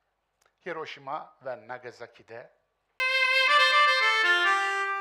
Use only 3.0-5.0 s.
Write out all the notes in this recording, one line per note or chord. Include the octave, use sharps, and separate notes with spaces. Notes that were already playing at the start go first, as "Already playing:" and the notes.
Already playing: C5
D5
C5
D5
C5
A4
F4
G4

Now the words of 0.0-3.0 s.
Hiroşima ve Nagasaki'de